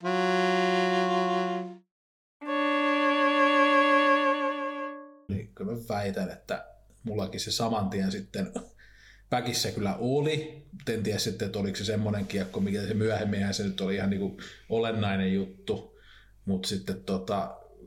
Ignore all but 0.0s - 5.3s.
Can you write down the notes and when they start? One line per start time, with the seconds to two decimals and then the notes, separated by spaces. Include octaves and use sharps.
0.03 F#3 F4
2.45 D4 C#5